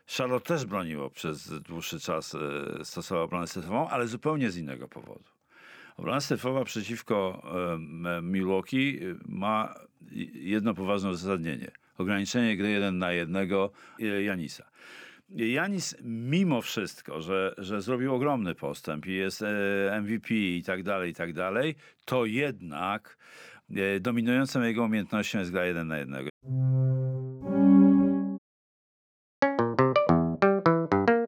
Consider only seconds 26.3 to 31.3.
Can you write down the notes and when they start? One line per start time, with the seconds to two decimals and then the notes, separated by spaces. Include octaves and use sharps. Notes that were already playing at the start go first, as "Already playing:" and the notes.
26.48 C3
27.43 G3 C#4
29.42 C#4
29.59 A#2
29.79 C3
29.96 D5
30.09 E2
30.42 G3
30.66 E3
30.92 G2
31.08 A#3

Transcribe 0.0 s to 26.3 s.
Charlotte też broniło przez dłuższy czas, e, stosowało obronę strefową, ale zupełnie z innego powodu. Obrona strefowa przeciwko Milwaukee ma jedno poważne uzasadnienie– ograniczenie gry jeden na jednego Janisa. Janis mimo wszystko, że, że zrobił ogromny postęp i jest e, MVP i tak dalej, i tak dalej, to jednak e, dominującą jego umiejętnością jest gra jeden na jednego.